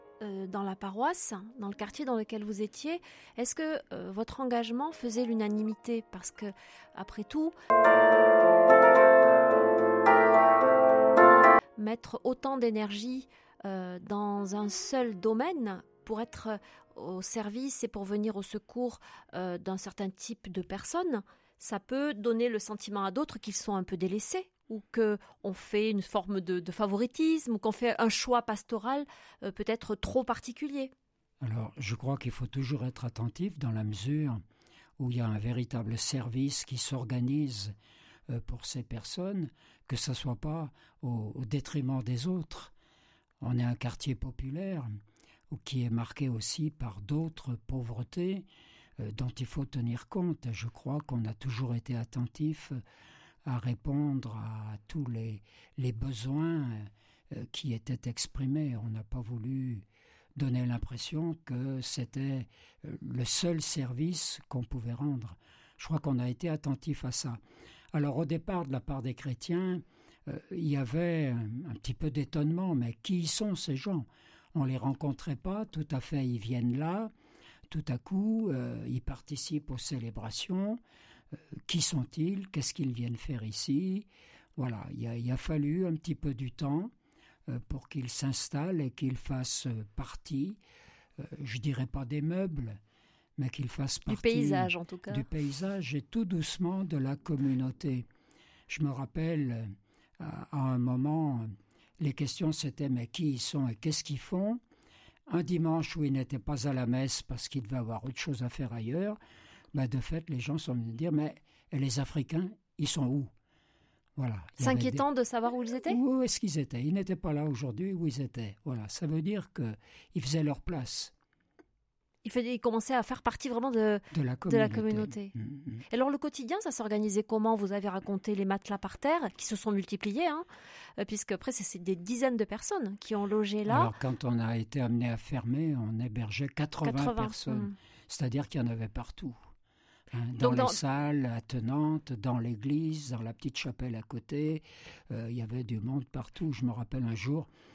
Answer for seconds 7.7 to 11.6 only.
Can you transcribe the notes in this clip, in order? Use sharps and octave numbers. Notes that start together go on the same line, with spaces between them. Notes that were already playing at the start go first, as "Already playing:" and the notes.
Already playing: A#2 A3 C5
A2 A#4 D5
A2
F3
C3 A4
A#4
A3 A4 C5
A#2
A2
A2
A3 G4 A#4
A3
C3
A3
A#2 F4 A4
A3 E4 G4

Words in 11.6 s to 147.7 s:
mettre autant d'énergie euh, dans un seul domaine pour être au service et pour venir au secours d'un certain type de personnes, ça peut donner le sentiment à d'autres qu'ils sont un peu délaissés ou qu'on fait une forme de, de favoritisme ou qu'on fait un choix pastoral peut-être trop particulier. Alors, je crois qu'il faut toujours être attentif dans la mesure où il y a un véritable service qui s'organise euh, pour ces personnes, que ce ne soit pas au, détriment des autres. On est un quartier populaire qui est marqué aussi par d'autres pauvretés euh, dont il faut tenir compte. Je crois qu'on a toujours été attentif à répondre à tous les, besoins euh, qui étaient exprimés. On n'a pas voulu donnait l'impression que c'était euh, le seul service qu'on pouvait rendre. Je crois qu'on a été attentif à ça. Alors au départ, de la part des chrétiens, euh, il y avait un, petit peu d'étonnement, mais qui sont ces gens? On les rencontrait pas, tout à fait, ils viennent là, tout à coup, euh, ils participent aux célébrations. qui sont-ils? Qu'est-ce qu'ils viennent faire ici? Voilà, il il a fallu un petit peu du temps pour qu'il s'installe et qu'il fasse partie, euh, je dirais pas des meubles, mais qu'il fasse partie du paysage en tout cas. Du paysage et tout doucement de la communauté. Je me rappelle à, un moment, les questions c'était mais qui ils sont et qu'est-ce qu'ils font? Un dimanche où ils n'étaient pas à la messe parce qu'ils devaient avoir autre chose à faire ailleurs, ben de fait les gens sont venus dire mais les Africains, ils sont où? Voilà. S'inquiétant de savoir où ils étaient? Où est-ce qu'ils étaient? Ils n'étaient pas là aujourd'hui où ils étaient. Voilà, ça veut dire qu'ils faisaient leur place. Ils, commençaient à faire partie vraiment de, de, la, communauté. Mm, mm. Alors le quotidien, ça s'organisait comment? Vous avez raconté les matelas par terre qui se sont multipliés, hein, euh, puisque après c'est des dizaines de personnes qui ont logé là. Alors quand on a été amené à fermer, on hébergeait 80, personnes, mm. c'est-à-dire qu'il y en avait partout. Hein, dans les salles attenantes, dans l'église, dans la petite chapelle à côté, euh, il y avait du monde partout. Je me rappelle un jour